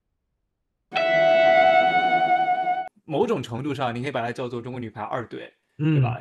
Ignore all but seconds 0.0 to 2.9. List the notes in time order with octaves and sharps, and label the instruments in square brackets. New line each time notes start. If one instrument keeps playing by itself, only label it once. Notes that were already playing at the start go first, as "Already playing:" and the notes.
[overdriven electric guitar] E5 [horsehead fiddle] F#5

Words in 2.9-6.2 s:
某种程度上，你可以把它叫做中国女排二队，对吧？